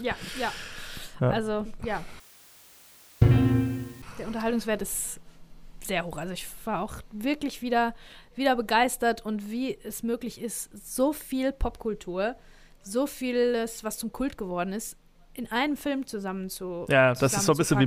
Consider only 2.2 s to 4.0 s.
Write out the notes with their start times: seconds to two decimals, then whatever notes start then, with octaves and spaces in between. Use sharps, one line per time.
3.21 A#2
3.26 C#4
3.31 C4